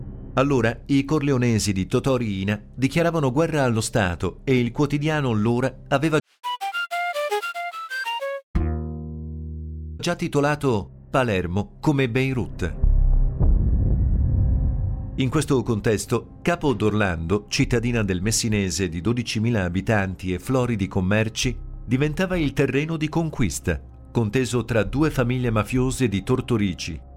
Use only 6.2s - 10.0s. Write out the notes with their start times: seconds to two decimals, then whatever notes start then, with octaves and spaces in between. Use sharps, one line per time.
6.44 B5
6.61 G5
6.73 F6
6.91 F5
7.14 D5
7.31 G#4
7.42 F6
7.55 F5
7.73 E6
7.90 G6
8.05 A#5
8.21 C#5
8.55 D#2 F4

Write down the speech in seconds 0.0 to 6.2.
Allora i corleonesi di Totò Riina dichiaravano guerra allo Stato e il quotidiano L'Ora aveva